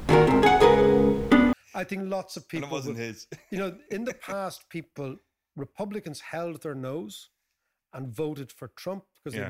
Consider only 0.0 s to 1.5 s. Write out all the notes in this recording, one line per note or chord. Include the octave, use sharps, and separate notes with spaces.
A#2 D#3 F#4 A#4
G#2 C3
G#4 F#5
C#2 G#4 A#4 B4
B3 D4